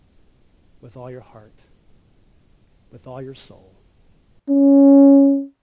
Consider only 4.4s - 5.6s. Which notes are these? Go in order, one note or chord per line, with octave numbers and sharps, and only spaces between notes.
C#4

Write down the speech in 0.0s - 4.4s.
with all your heart, with all your soul,